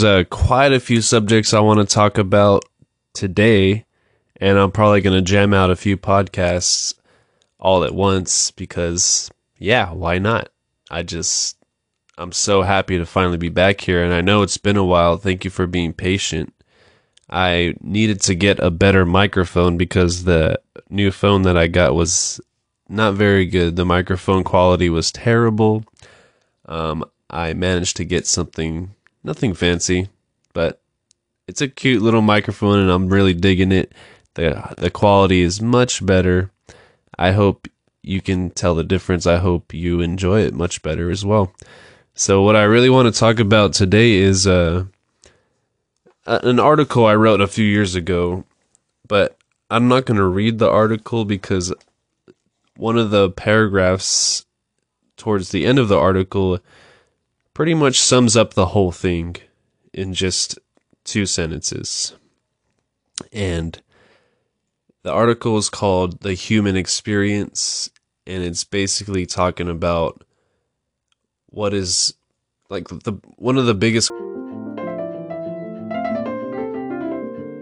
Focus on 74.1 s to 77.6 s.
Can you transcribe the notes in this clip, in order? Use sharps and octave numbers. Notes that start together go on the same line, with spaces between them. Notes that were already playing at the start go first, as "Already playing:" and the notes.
Already playing: F4 A#4
G3
C4
A2
D4
C5
F3 E5
E4 D5
E3
E4 E5
F3
A3
A2
E5
C4 F5
E5
A#2
D5
D4 C5
C3
G4
C4 A4
C3 G4
D4 F4
E4
G3
C5
A#3
D3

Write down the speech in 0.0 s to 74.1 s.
uh, quite a few subjects I want to talk about today, and I'm probably going to jam out a few podcasts all at once because, yeah, why not? I just I'm so happy to finally be back here, and I know it's been a while. Thank you for being patient. I needed to get a better microphone because the new phone that I got was not very good. The microphone quality was terrible. Um, I managed to get something, nothing fancy, but it's a cute little microphone, and I'm really digging it. the The quality is much better. I hope you can tell the difference. I hope you enjoy it much better as well. So, what I really want to talk about today is uh, an article I wrote a few years ago, but I'm not going to read the article because one of the paragraphs towards the end of the article pretty much sums up the whole thing in just two sentences. And the article is called The Human Experience, and it's basically talking about what is like the one of the biggest